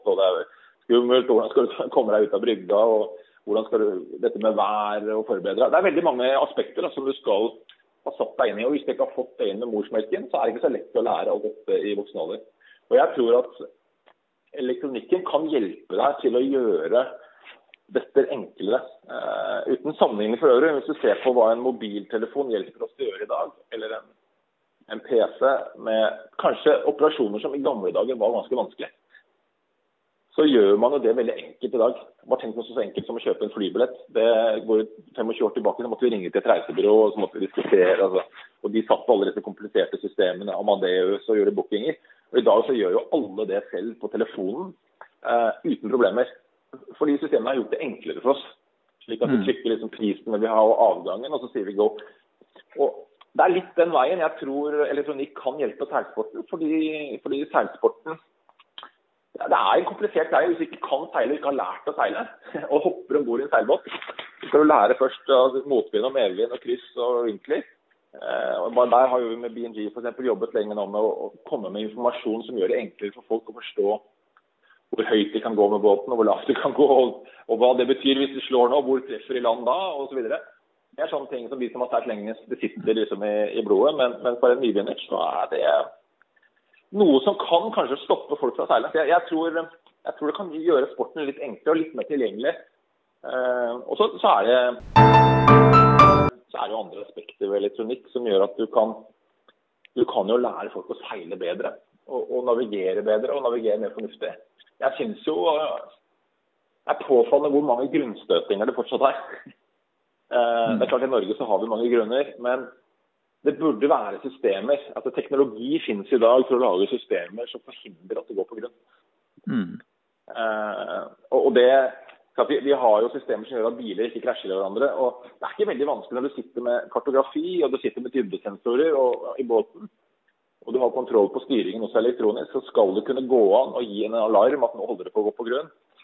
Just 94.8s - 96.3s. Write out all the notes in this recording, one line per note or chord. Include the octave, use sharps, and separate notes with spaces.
C2 C3 A3 E4 A5
A5
C2 C3 A3 E4 D6
E6
E1 E2 D3 G3 D6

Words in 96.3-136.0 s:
så, er det, jo andre aspekter ved elektronikk som gjør at du kan, du kan jo lære folk å seile bedre. Og, og navigere bedre og navigere mer fornuftig. Jeg syns jo uh, det er påfallende hvor mange grunnstøtinger det fortsatt er. Uh, det er klart I Norge så har vi mange grunner, men det burde være systemer. altså Teknologi finnes i dag for å lage systemer som forhindrer at det går på grunn. Mm. Uh, og det, vi, vi, har jo systemer som gjør at biler ikke krasjer i hverandre. og Det er ikke veldig vanskelig når du sitter med kartografi og du sitter med dybdesensorer og, og, i båten, og du har kontroll på styringen også elektronisk, så skal det kunne gå an å gi en alarm at nå holder det på å gå på grunn.